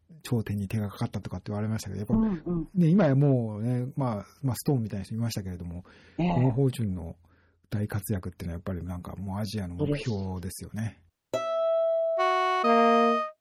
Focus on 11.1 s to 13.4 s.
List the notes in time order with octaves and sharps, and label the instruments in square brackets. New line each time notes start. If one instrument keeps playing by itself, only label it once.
[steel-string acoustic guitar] E5
[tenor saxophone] F#4
[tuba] A#3 [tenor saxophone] D#5